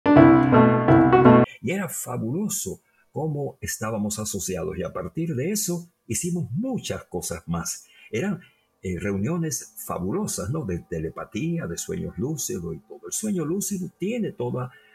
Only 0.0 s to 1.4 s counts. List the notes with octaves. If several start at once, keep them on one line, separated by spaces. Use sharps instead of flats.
D4
C2 E4
B2 A3
C2 E4
F#4
B2 A3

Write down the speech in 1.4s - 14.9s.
Y era fabuloso cómo estábamos asociados. Y a partir de eso hicimos muchas cosas más. Eran eh, reuniones fabulosas, ¿no? De telepatía, de sueños lúcidos y todo. El sueño lúcido tiene toda